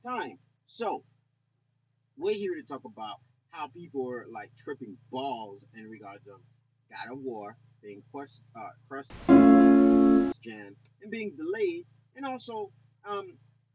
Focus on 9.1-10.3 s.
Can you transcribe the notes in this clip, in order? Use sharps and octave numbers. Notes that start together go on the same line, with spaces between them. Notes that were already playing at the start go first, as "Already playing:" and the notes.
A3 C#4 F4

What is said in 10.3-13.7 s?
gen and being delayed, and also um,